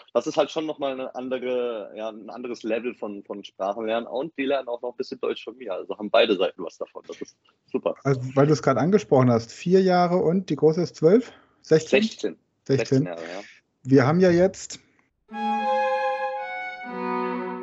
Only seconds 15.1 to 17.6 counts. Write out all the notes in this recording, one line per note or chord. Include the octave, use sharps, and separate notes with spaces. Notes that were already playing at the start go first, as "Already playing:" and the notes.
A3 G#5
C5 G#5
F#5
F#3 B3